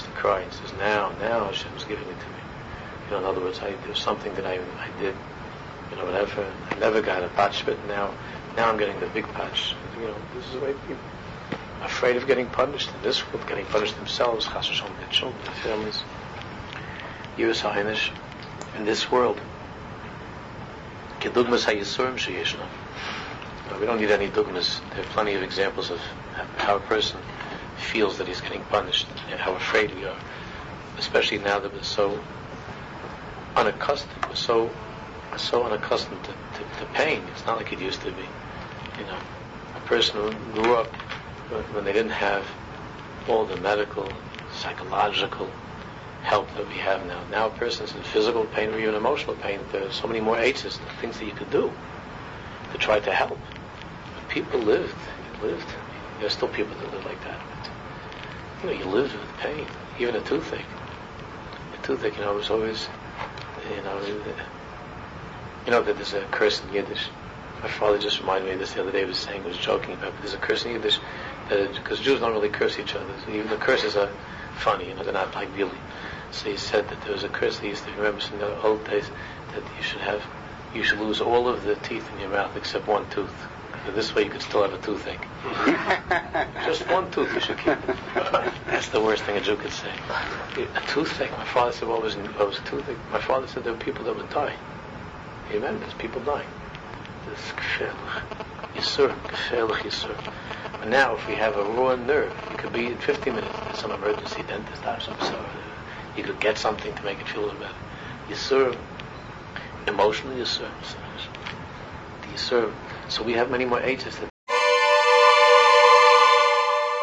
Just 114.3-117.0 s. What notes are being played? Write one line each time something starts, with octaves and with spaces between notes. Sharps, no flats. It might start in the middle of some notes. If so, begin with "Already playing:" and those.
B4 D5 A5 C6